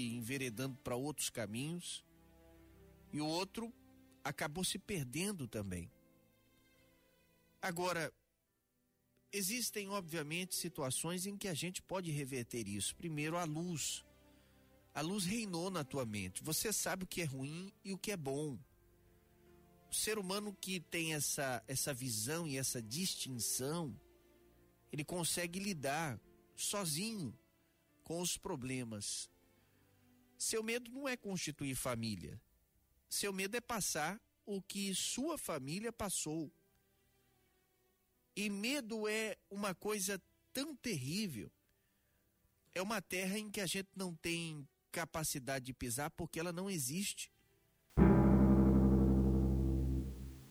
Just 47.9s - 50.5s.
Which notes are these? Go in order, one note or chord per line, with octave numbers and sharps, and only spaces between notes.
C2 E3 G3 G#3